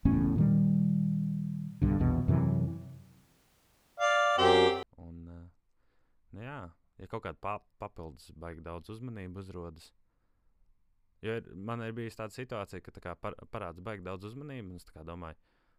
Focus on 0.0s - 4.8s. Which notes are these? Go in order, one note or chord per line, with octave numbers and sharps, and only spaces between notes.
F#1 E2 A2 C#4
A#2 D#3 G3
B1 G2 D3
A#1 E2 B2
F#2 C3 E3
D5 F5
F#2 C4 G4